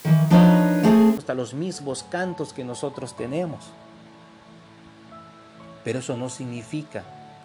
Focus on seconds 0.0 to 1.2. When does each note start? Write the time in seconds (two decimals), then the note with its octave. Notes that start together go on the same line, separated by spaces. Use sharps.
0.05 D#3 E3
0.30 F3 D4 D#4 A#4 B4 C#5
0.83 A3 C4 G#4 A4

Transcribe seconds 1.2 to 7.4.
hasta los mismos cantos que nosotros tenemos. Pero eso no significa